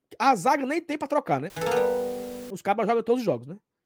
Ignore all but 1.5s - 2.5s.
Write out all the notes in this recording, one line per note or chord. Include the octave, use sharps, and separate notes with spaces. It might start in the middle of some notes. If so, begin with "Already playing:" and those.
E3
A4
A#3
B3
G3